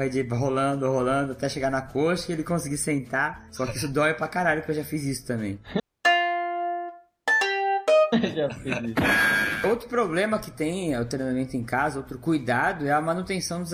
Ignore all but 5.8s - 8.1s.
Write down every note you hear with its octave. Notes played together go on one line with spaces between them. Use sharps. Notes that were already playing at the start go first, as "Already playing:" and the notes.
F4
A5
G4
D#5